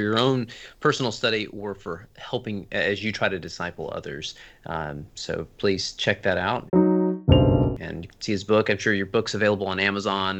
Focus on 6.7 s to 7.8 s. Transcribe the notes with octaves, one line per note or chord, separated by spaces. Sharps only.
F#3 D#4
F#1 B1 G2 C5 F7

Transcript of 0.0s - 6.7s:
your own personal study or for helping as you try to disciple others. Um, so please check that out,